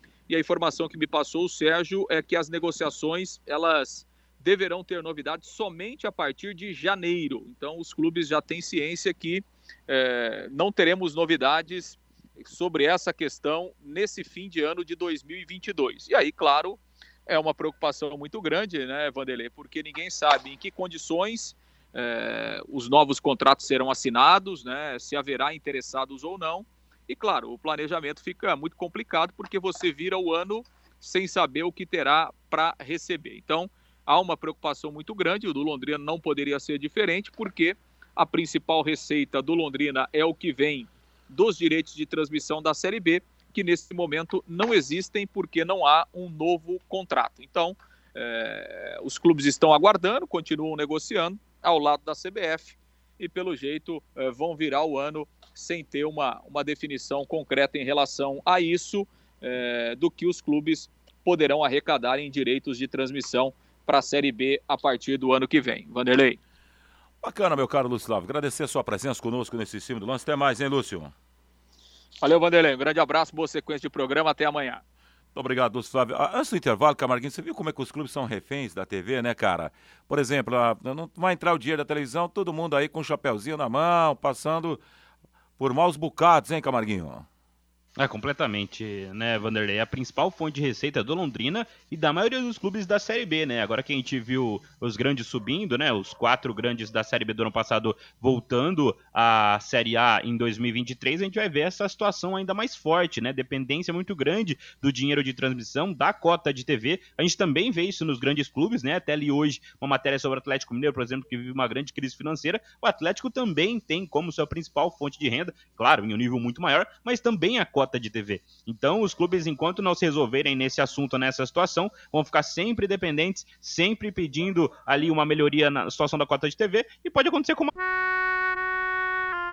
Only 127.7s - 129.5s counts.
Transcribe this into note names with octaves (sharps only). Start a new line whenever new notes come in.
F#4
F#4
F4